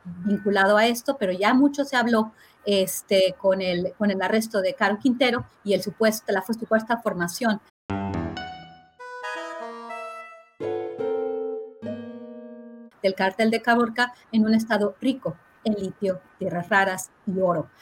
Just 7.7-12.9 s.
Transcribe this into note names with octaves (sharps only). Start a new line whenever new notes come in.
G2
E2
F#5
B4
B4 D#5 G#5 A#5
E4 D#5
A#3
E5
F4 A4 B4 C#5 E5 F#5
C4 A4 A#4 C5
A#3 B3 D#5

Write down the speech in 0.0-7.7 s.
vinculado a esto, pero ya mucho se habló este, con, el, con el arresto de Caro Quintero y el supuesto, la supuesta formación